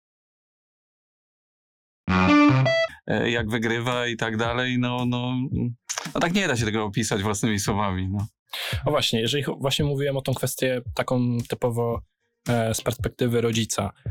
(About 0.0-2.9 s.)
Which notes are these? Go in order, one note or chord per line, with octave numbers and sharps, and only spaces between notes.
F#2
D4
C3
E5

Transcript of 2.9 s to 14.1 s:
e, jak wygrywa i tak dalej. No, no, no tak nie da się tego opisać własnymi słowami. No. O właśnie, jeżeli właśnie mówiłem o tą kwestię taką typowo e, z perspektywy rodzica.